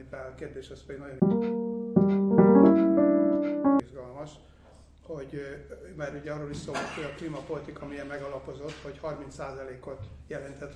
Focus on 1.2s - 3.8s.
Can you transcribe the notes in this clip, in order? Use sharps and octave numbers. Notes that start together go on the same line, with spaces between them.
G3
A#3
G3
A#3
G3
A#3
C#4
E4
D4
C#4